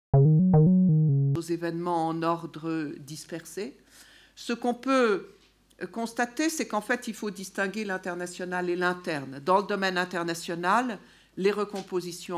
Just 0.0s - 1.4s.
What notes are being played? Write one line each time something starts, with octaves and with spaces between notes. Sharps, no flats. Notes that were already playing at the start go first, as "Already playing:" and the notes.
C#3
D#3
F#3
D#3
F#3
D#3
C#3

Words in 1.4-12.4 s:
aux événements en ordre dispersé. Ce qu'on peut constater, c'est qu'en fait, il faut distinguer l'international et l'interne. Dans le domaine international, les recompositions